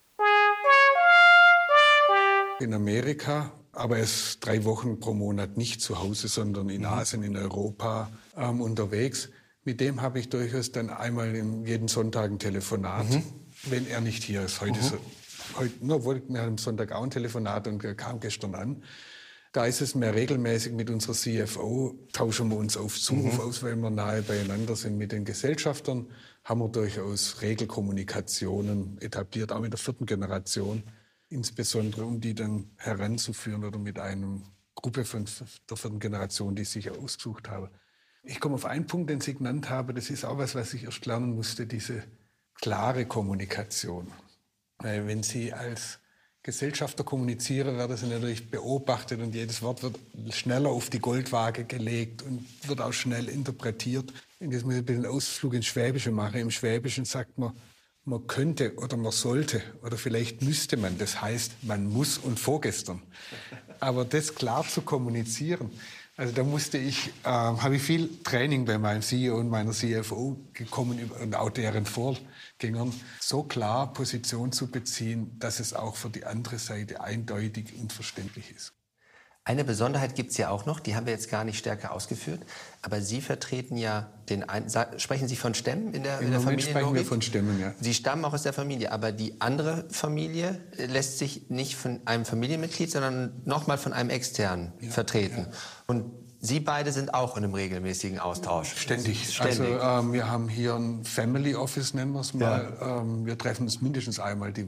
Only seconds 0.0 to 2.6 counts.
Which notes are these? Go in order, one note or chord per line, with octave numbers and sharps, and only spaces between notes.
G#4
C#5
F5
D5
G4